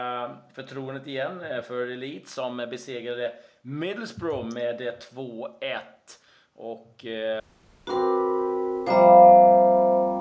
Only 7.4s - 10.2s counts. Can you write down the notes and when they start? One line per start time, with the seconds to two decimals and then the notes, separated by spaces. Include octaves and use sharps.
7.87 C4 F#4 G4 A#4 B4
8.86 F3 G3 A#3 C5 E5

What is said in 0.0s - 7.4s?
förtroendet igen för Elite som besegrade Middlesbrough med 2-1. Och